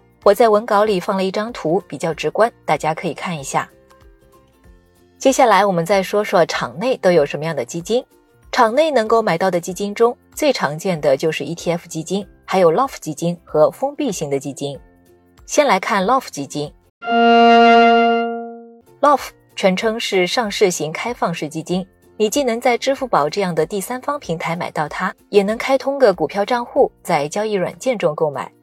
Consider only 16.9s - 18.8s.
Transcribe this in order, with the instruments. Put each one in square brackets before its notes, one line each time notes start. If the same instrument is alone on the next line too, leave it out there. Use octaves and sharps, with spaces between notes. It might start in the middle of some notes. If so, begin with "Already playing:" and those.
[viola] A#3 F5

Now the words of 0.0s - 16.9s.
我在文稿里放了一张图，比较直观，大家可以看一下。接下来我们再说说场内都有什么样的基金。场内能够买到的基金中最常见的就是 ETF 基金，还有 LOF 基金和封闭型的基金。先来看 LOF 基金